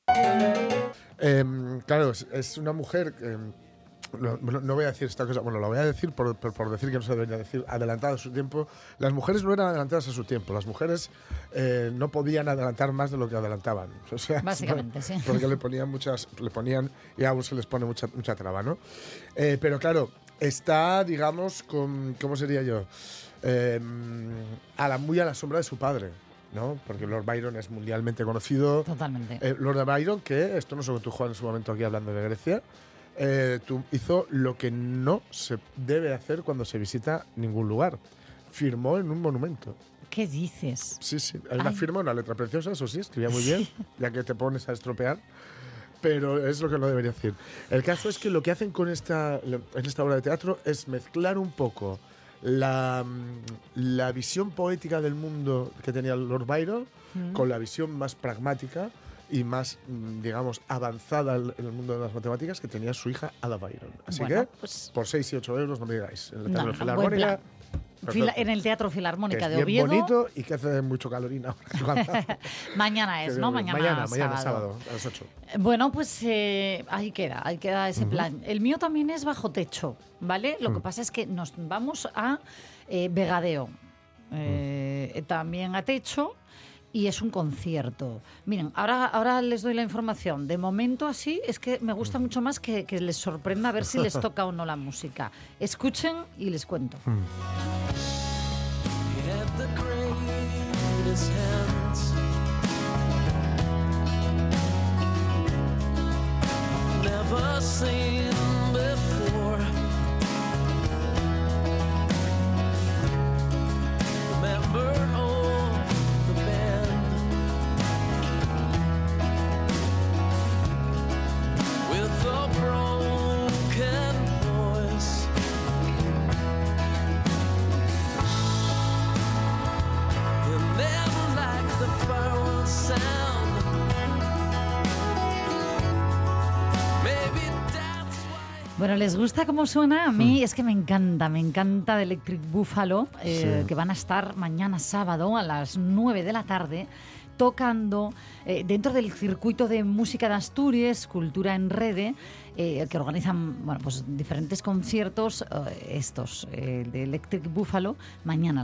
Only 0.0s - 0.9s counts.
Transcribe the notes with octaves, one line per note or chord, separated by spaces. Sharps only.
F#5
A#3
G3 A3
F#3 G#3
A#3 C4
B3 C#4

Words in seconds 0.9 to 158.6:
Em, claro, es, es una mujer... em, no, no- no voy a decir esta cosa, bueno, lo voy a decir por, por- por decir que no se debería decir, adelantada a su tiempo. Las mujeres no eran adelantadas a su tiempo, las mujeres eh, no podían adelantar más de lo que adelantaban. O sea, Básicamente, sí. Porque le ponían muchas, le ponían, y aún se les pone mucha, mucha traba, ¿no? Eh, pero claro, está, digamos, con, ¿cómo sería yo? Eh, a la, muy a la sombra de su padre. ¿no? Porque Lord Byron es mundialmente conocido. Totalmente. Eh, Lord Byron, que esto no que tú Juan en su momento aquí hablando de Grecia, eh, tú hizo lo que no se debe hacer cuando se visita ningún lugar. Firmó en un monumento. ¿Qué dices? Sí, sí. Hay una Ay. firma, una letra preciosa, eso sí, escribía muy bien, ya que te pones a estropear. Pero es lo que no debería decir. El caso es que lo que hacen con esta, en esta obra de teatro es mezclar un poco la, mm, la visión poética del mundo que tenía Lord Byron Mm. con la visión más pragmática y más, mm, digamos, avanzada en el mundo de las matemáticas que tenía su hija Ada Byron. Así Bueno, que, pues- por 6 y 8 euros, no me digáis. En el No, no, buen plan. Perfecto. en el Teatro Que Filarmónica es de bien Oviedo. bonito y que hace mucho calorina ahora. Mañana es, ¿no? Mañana, mañana, mañana, sábado. sábado, a las 8. Bueno, pues eh, ahí queda, ahí queda ese plan. El mío también es bajo techo, ¿vale? Lo que pasa es que nos vamos a eh, Vegadeo, eh, también a techo. Y es un concierto. Miren, ahora, ahora les doy la información. De momento así es que me gusta mucho más que, que les sorprenda a ver si les toca o no la música. Escuchen y les cuento. Never Bueno, ¿les gusta cómo suena? A mí es que me encanta, me encanta de Electric Buffalo, eh, Sí. que van a estar mañana sábado a las 9 de la tarde tocando eh, dentro del circuito de música de Asturias, Cultura en Rede, eh, que organizan bueno, pues, diferentes conciertos, eh, estos eh, de Electric Buffalo, mañana a